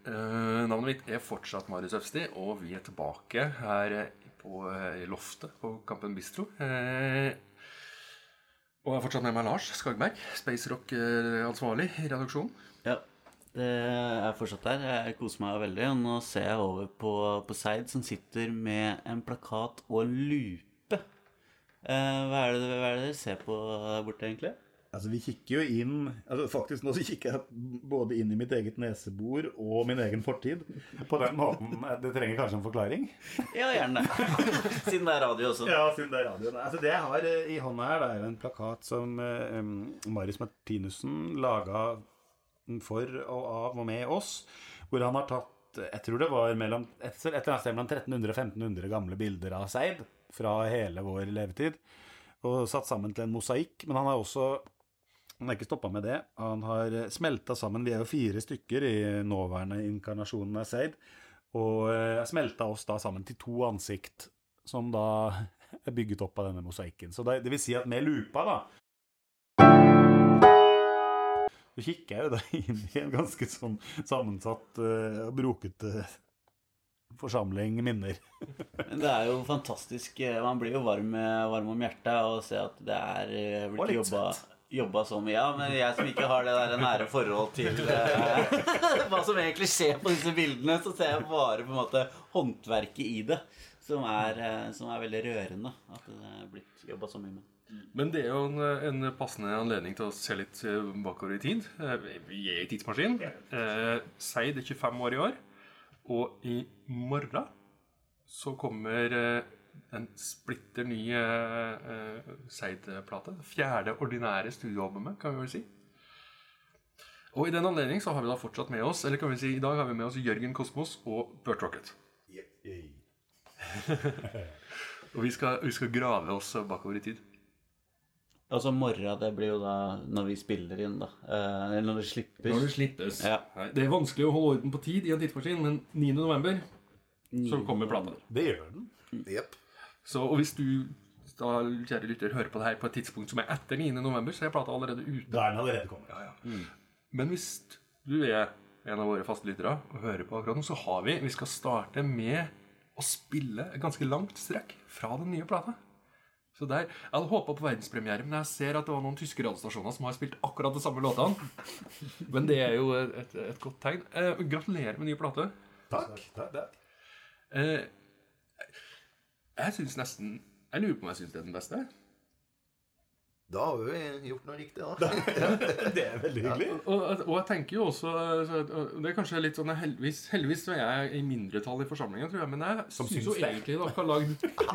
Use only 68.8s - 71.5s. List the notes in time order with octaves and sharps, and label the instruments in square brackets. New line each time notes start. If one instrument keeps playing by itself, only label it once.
[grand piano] A2 D3 F3 [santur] E5 G5 C#6
[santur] G#4 D#5 F#5 [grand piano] B5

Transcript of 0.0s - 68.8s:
Eh, navnet mitt er fortsatt Marius Øfsti, og vi er tilbake her på eh, loftet på Kampen Bistro. Eh, og jeg har fortsatt med meg Lars Skagberg, Space Rock-ansvarlig i redaksjonen. Ja, det er fortsatt der. Jeg koser meg veldig. Og nå ser jeg over på, på Seid, som sitter med en plakat og en lupe. Eh, hva, er hva er det dere ser på der borte, egentlig? Altså, vi kikker jo inn altså, Faktisk nå så kikker jeg både inn i mitt eget nesebor og min egen fortid. På den måten Det trenger kanskje en forklaring? Ja, gjerne. Siden det er radio også. Ja, siden det er radio. Altså, det jeg har eh, i hånda her, det er jo en plakat som eh, um, Marius Martinussen laga for og av og med oss, hvor han har tatt jeg tror det var mellom, et, et eller annet sted mellom 1300 og 1500 gamle bilder av Seid fra hele vår levetid, og satt sammen til en mosaikk. Men han har også han har ikke stoppa med det. Han har smelta sammen Vi er jo fire stykker i nåværende inkarnasjonen av Seid. Og eh, smelta oss da sammen til to ansikt, som da er bygget opp av denne mosaikken. Så det, det vil si at med lupa, da,